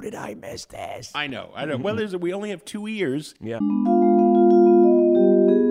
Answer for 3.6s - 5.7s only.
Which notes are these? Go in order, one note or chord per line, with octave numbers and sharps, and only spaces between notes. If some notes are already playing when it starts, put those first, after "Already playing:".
Already playing: G#3 D4
B3
F4 F5
G#3
B3 F5
F4
F4
B3
F4 D#5
B3
G3 G4
G3
B3 G#4